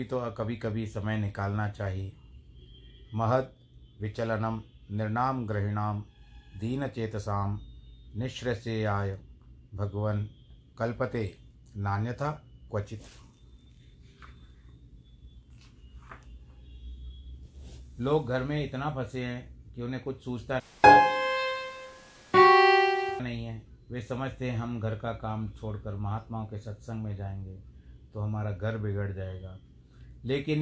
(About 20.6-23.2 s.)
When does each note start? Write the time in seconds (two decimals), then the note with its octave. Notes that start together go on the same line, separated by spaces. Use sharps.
20.84 C5 G#5
22.34 F#4 G4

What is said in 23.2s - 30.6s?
नहीं है। वे समझते हैं, हम घर का काम छोड़कर महात्माओं के सत्संग में जाएँगे तो हमारा घर बिगड़ जाएगा। लेकिन